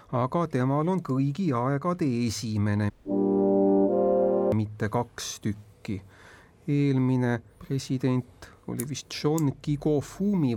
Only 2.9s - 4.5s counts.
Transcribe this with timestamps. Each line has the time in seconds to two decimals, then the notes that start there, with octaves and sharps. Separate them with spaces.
3.07 A#2 G3 D4
3.87 A#2 G3 C4 F4 C5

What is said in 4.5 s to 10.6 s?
mitte kaks tükki. eelmine president oli vist John Kigofumi